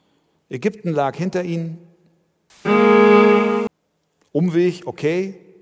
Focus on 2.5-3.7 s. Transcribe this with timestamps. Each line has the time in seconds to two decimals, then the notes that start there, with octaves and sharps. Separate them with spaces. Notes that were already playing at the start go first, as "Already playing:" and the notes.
2.65 G#3 A#3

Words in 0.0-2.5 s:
Ägypten lag hinter ihnen,